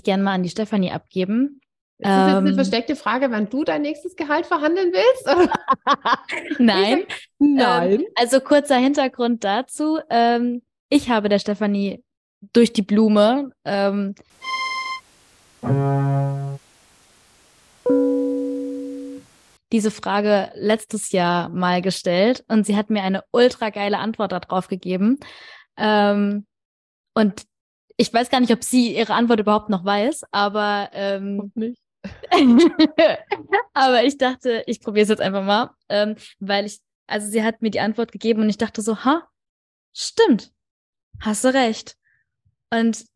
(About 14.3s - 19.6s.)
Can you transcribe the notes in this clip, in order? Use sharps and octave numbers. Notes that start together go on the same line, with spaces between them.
C6
C#3
C#4 B4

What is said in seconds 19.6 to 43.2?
diese Frage letztes Jahr mal gestellt und sie hat mir eine ultra geile Antwort darauf gegeben. Ähm, und ich weiß gar nicht, ob sie ihre Antwort überhaupt noch weiß, aber ähm, aber ich dachte, ich probiere es jetzt einfach mal, ähm, weil ich, also sie hat mir die Antwort gegeben und ich dachte so, ha, stimmt, hast du recht. Und